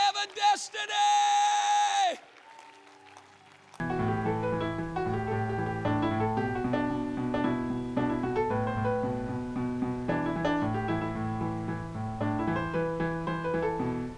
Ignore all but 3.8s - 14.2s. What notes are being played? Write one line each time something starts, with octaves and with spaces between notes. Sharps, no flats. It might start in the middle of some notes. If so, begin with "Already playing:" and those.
Already playing: B2 E3
F#4
A2
G4
E3 A4
B4
E3
E4
E3
F#4
A2
G4
A4
A2 G4
G4
E3
G4
A2 D4
E4
A2
A4
B2 G4
F#4
B2
D4
B2
B2
D4
B2 E4
B2
B2 D4
E4
B2 F#4
A4
A2 B4
C5
A2
B4
B2
B2
B2
B2
E3 D4
E4
E3
D4
A2
G4
E3 E4
E4
A2
E3
E3
A2
A2 D4
E4
E3
C5
E3 B4
E3
E3 C5
B4
E3
A4
B2